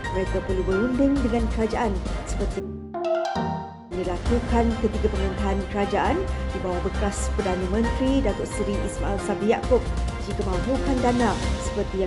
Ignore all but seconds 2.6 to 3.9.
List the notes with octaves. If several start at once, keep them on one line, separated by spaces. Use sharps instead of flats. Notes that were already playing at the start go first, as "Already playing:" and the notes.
Already playing: E2 D3 A3 G4
F4
E5
F5
G5
F2 E3 G3 A#3 A#5